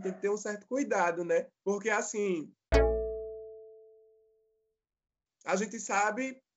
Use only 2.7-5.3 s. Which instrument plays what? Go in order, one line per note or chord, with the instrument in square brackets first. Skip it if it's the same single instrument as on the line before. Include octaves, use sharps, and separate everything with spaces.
[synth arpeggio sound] A#1 C#4 [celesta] A4 E5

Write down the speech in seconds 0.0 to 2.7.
tem que ter um certo cuidado, né? Porque, assim,